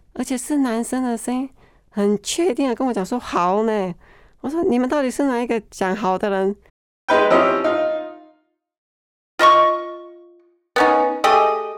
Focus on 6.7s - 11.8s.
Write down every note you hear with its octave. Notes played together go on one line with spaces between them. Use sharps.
G#3 D#4 B4 G5
F3 C4 C#4 E4 G4 D#5
D#4 F4
F4 D#5 C6 C#6
B3 C#4 D#4
A3 G4 G#4 D#5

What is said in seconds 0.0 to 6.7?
而且是男生的声音，很确定的跟我讲说“好”呢。我说：“你们到底是哪一个讲好的人？